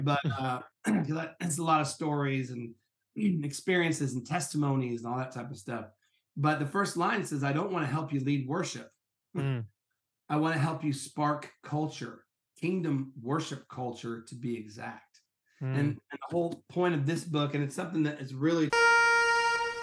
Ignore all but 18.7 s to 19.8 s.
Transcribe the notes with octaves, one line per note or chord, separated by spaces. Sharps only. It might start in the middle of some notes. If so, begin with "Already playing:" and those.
A#4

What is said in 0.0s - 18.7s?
but uh it's a lot of stories and experiences and testimonies and all that type of stuff. But the first line says i don't want to help you lead worship. Mm, i want to help you spark culture kingdom worship culture to be exact. Mm, and, and the whole point of this book and it's something that has really